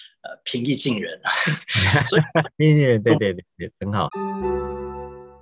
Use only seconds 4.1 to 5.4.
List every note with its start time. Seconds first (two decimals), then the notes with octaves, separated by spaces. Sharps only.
4.11 G3 G4 A5 D#6
4.40 C#2 F#4 B4 A5 E6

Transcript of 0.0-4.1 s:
呃平易近人啊。所以平易近人，对对对对，很好。